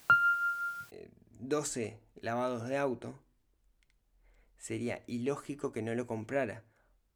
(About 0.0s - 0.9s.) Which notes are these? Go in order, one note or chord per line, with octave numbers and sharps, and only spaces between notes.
F6